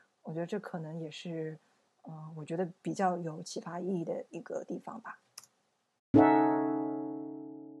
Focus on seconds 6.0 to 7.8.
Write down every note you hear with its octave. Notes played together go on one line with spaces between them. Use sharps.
C#4 D#4 A4 C#5 E5 F#5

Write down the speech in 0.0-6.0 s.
我觉得这可能也是。嗯，我觉得比较有启发意义的一个地方吧。